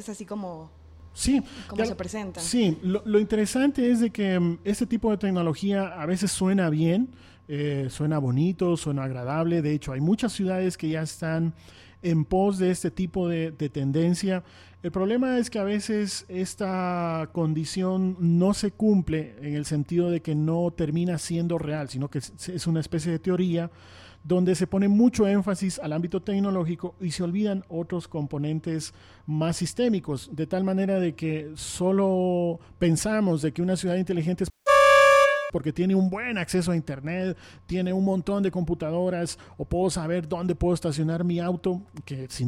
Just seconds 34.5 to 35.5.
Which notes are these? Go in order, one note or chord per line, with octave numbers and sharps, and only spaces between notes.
C#5 D5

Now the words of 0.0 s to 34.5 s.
Es así como, Sí. ¿Cómo se presenta? Sí, lo, interesante es de que mm, este tipo de tecnología a veces suena bien, eh, suena bonito, suena agradable. De hecho, hay muchas ciudades que ya están en pos de este tipo de, tendencia. El problema es que a veces esta condición no se cumple en el sentido de que no termina siendo real, sino que es una especie de teoría donde se pone mucho énfasis al ámbito tecnológico y se olvidan otros componentes más sistémicos, de tal manera de que solo pensamos de que una ciudad inteligente es